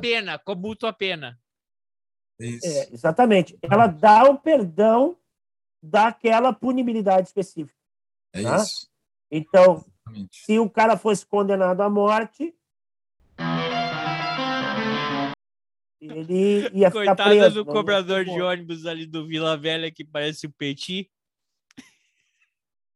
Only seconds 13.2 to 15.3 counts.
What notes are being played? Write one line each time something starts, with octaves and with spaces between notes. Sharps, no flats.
E2
E3
F5
D#3
E4
F5
C4
C#2
A3
D3
C#3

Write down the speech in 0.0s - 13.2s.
pena, comuto a pena. Isso. É, exatamente. Ela dá o perdão daquela punibilidade específica. É Tá? isso. Então, Exatamente. se o cara fosse condenado à morte,